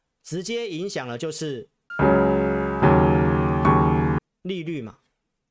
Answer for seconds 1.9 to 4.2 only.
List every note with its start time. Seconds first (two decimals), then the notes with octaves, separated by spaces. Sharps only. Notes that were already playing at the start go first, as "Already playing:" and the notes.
Already playing: F6
1.99 C#2 C#3 F#3
2.82 D#2 C#3 F#3
3.65 D#2 C#3 F#3 C#6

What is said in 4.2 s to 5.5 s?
利率嘛。